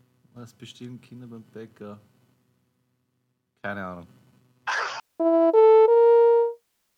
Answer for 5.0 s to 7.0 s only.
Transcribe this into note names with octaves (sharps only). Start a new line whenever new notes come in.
E4
A4
A#4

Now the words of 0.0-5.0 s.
Was bestellen Kinder beim Bäcker? Keine Ahnung.